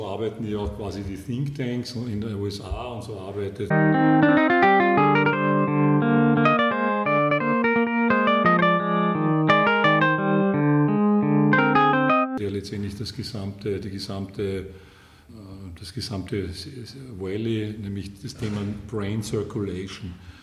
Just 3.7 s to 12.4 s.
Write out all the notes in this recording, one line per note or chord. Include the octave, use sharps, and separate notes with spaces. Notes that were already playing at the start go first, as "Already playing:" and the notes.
Already playing: D#3 G3 D#4
C4
D4
C4
D#4
F4
G3 G4
F4
D3 G#4
A#4
A#4
G3 C5
D3
A#3
A#3
D#5
D5
G#3 C5
D3 D5
D5
A#3 C5
A#4
A#3
A#4
G#3 C5
D5
F3 D#5
C5
D5
G#3
D#3
G#3 D5
A#4
D#3 D5
C5
G3
D3
G#3
D3
C5
C4 A#4
G#4
C4 C5
D#5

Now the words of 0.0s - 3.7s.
arbeiten ja auch quasi die Thinktanks in den USA, und so arbeitet